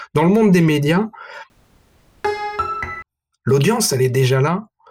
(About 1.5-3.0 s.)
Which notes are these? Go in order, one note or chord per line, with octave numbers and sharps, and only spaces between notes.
G#4
E6
B6